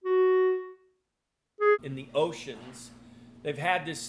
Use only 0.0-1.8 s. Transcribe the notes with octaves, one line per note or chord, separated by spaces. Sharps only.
F#4
G#4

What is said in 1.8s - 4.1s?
in the oceans they've had this